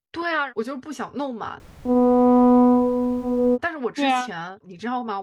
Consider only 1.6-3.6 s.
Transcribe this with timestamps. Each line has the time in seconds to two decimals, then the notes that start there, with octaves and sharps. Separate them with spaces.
1.87 B3
3.23 B3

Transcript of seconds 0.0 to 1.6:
对啊，我就是不想弄嘛。